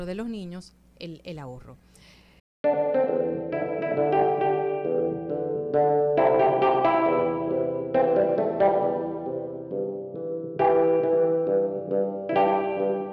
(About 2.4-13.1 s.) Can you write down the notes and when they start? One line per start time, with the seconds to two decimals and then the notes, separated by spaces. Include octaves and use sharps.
2.64 D3 D4
2.94 C4
3.08 E2
3.52 D3 E4
3.82 E4
3.97 D3
4.12 G4
4.41 D3 G4
4.85 E2
5.30 D3
5.74 D3
6.17 C3 E4
6.39 G4
6.61 C3 G4
6.85 E4
7.06 E2
7.51 C3
7.94 E3 C4
8.16 G3
8.38 E2 A3
8.60 G3
8.83 E2
9.26 C3
9.71 G2
10.16 E3
10.59 E3 G4
11.03 E3
11.47 G2
11.91 G2
12.29 E4
12.36 G2 G4
12.80 G2